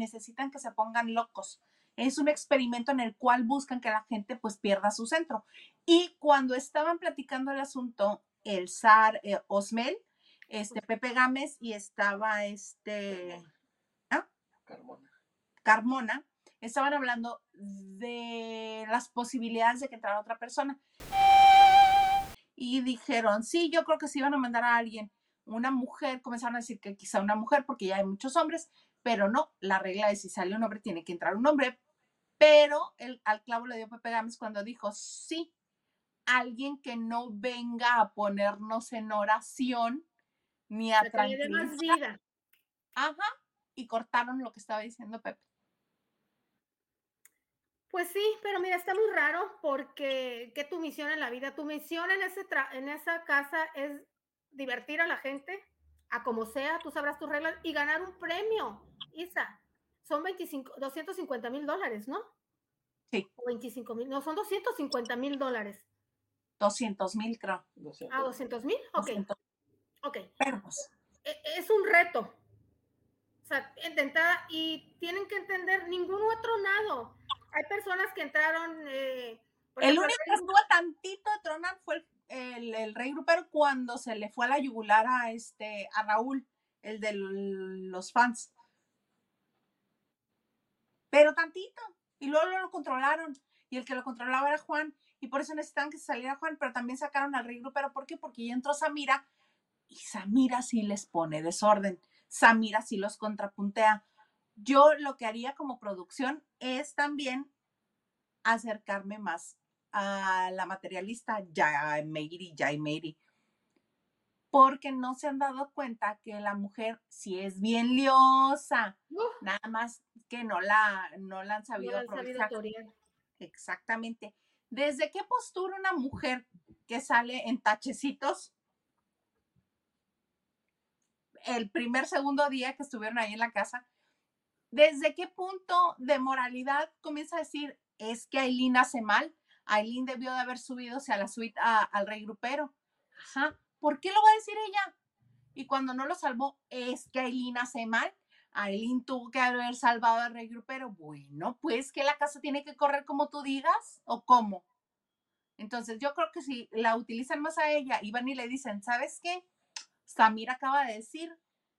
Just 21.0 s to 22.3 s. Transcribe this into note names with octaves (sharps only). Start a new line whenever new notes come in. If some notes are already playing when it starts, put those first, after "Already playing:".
G5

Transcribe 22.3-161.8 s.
y dijeron, sí, yo creo que se iban a mandar a alguien, una mujer, comenzaron a decir que quizá una mujer porque ya hay muchos hombres, pero no, la regla es si sale un hombre tiene que entrar un hombre, pero el, al clavo le dio Pepe Gámez cuando dijo, sí, alguien que no venga a ponernos en oración ni a tranquilizar. vida. Ajá, y cortaron lo que estaba diciendo Pepe. Pues sí, pero mira, está muy raro porque ¿qué tu misión en la vida? Tu misión en, ese tra- en esa casa es divertir a la gente, a como sea, tú sabrás tus reglas y ganar un premio. Isa, son 25, 250 mil dólares, ¿no? Sí. O 25 mil, no, son 250 mil dólares. 200 mil, creo. Ah, 200 mil, ok, 200 ok. perros. E- Es un reto. O sea, intentar, y tienen que entender, ningún otro nado. Hay personas que entraron. eh, por El ejemplo, único que estuvo tantito de tronar fue el, el- el rey grupero cuando se le fue a la yugular a este a Raúl, el de los fans. Pero tantito. Y luego lo controlaron. Y el que lo controlaba era Juan. Y por eso necesitaban que saliera Juan, pero también sacaron al rey grupero. ¿Por qué? Porque ya entró Samira. Y Samira sí les pone desorden. Samira sí los contrapuntea. Yo lo que haría como producción es también acercarme más a la materialista ya Meiri, ya Meiri, porque no se han dado cuenta que la mujer sí es bien liosa, nada más que no la, no la han no sabido han sabido aprovechar. Exactamente. ¿Desde qué postura una mujer que sale en tachecitos el primer, segundo día que estuvieron ahí en la casa, desde qué punto de moralidad comienza a decir, es que Aileen hace mal? Aileen debió de haber subido a la suite a- al rey grupero. Ajá. ¿Por qué lo va a decir ella? Y cuando no lo salvó, es que Aileen hace mal. Aileen tuvo que haber salvado al rey grupero. Bueno, pues que la casa tiene que correr como tú digas o cómo. Entonces yo creo que si la utilizan más a ella y van y le dicen, ¿sabes qué? Samir acaba de decir